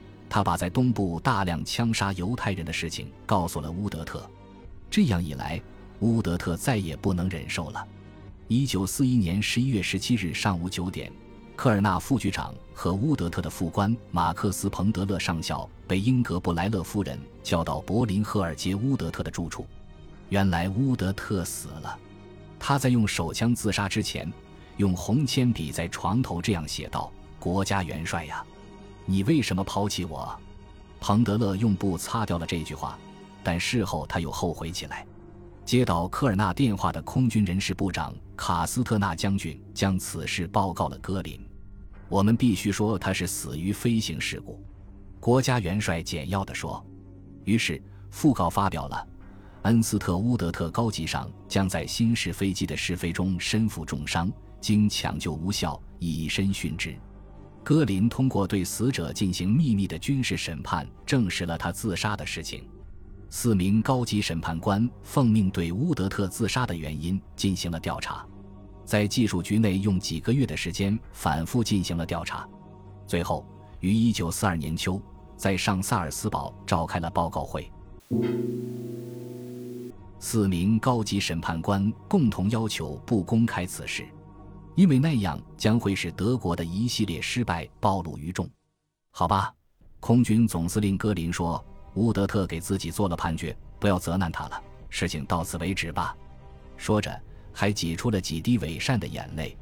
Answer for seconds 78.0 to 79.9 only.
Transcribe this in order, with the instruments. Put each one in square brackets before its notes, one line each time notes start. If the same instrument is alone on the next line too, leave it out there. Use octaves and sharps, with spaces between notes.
[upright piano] B2 A3 F4